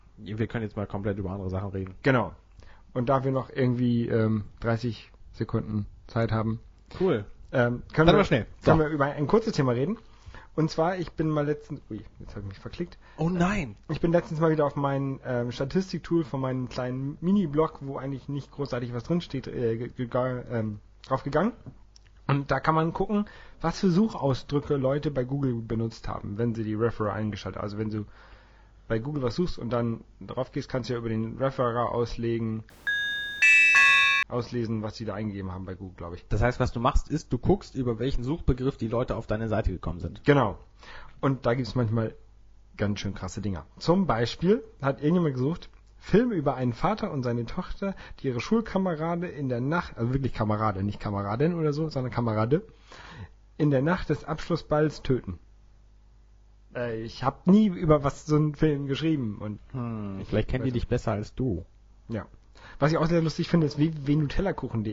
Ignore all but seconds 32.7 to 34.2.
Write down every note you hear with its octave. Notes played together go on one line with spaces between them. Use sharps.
G#6
A6 B6 D7 E7
C#6 G#6 A6 B6 D#7 E7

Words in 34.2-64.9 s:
auslesen, was sie da eingegeben haben bei Google, glaube ich. Das heißt, was du machst, ist, du guckst, über welchen Suchbegriff die Leute auf deine Seite gekommen sind. Genau. Und da gibt es manchmal ganz schön krasse Dinger. Zum Beispiel hat irgendjemand gesucht, Film über einen Vater und seine Tochter, die ihre Schulkamerade in der Nacht, also wirklich Kamerade, nicht Kameradin oder so, sondern Kamerade, in der Nacht des Abschlussballs töten. Äh, ich habe nie über was so einen Film geschrieben und Hm, vielleicht kennen die dich besser als du. ja. Was ich auch sehr lustig finde, ist www.nutella-kuchen.de.